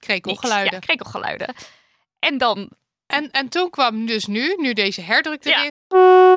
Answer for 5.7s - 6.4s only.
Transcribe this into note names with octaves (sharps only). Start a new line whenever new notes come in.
F#4